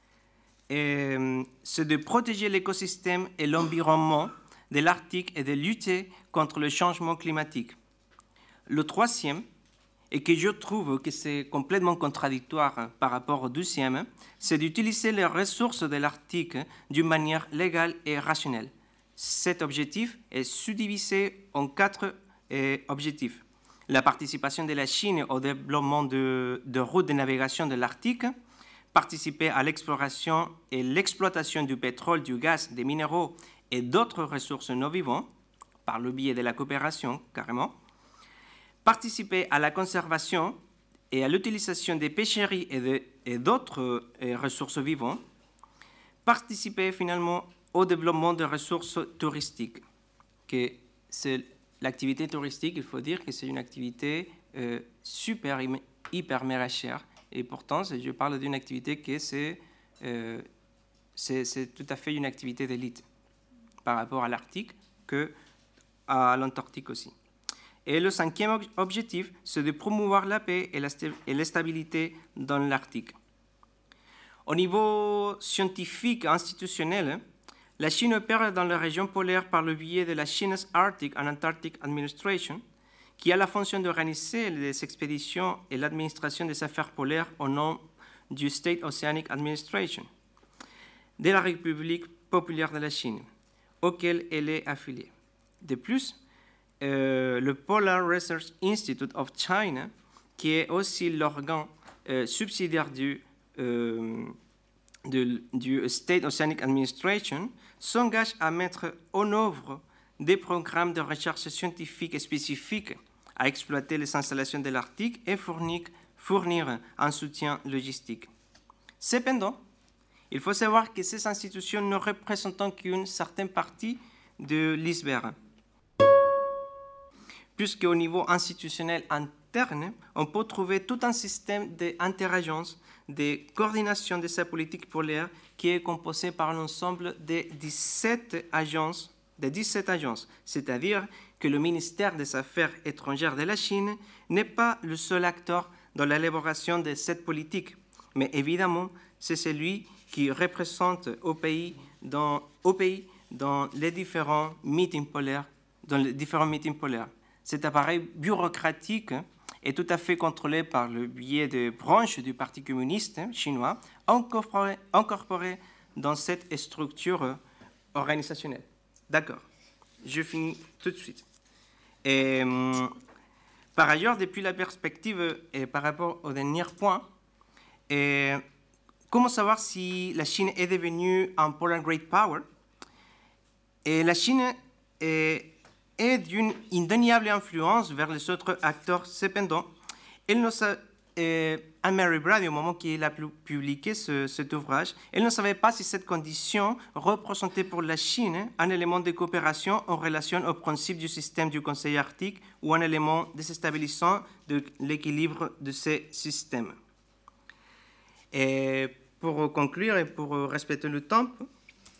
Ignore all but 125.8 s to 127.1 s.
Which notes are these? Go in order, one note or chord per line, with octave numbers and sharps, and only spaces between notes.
C#5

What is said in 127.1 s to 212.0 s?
puisqu'au niveau institutionnel interne, on peut trouver tout un système d'interagences, de coordination de sa politique polaire qui est composé par un ensemble de 17 agences, de 17 agences, c'est-à-dire que le ministère des Affaires étrangères de la Chine n'est pas le seul acteur dans l'élaboration de cette politique, mais évidemment, c'est celui qui représente au pays dans les différents meetings polaires. Cet appareil bureaucratique est tout à fait contrôlé par le biais de branches du Parti communiste chinois incorporées, dans cette structure organisationnelle. D'accord, je finis tout de suite. Hum, par ailleurs, depuis la perspective et par rapport au dernier point, comment savoir si la Chine est devenue un polar great power? Et La Chine est et d'une indéniable influence vers les autres acteurs. Cependant, elle ne Anne-Marie Brady, au moment qu'il a publié cet ouvrage, elle ne savait pas si cette condition représentait pour la Chine un élément de coopération en relation au principe du système du Conseil arctique ou un élément déstabilisant de l'équilibre de ces systèmes. Pour conclure et pour respecter le temps,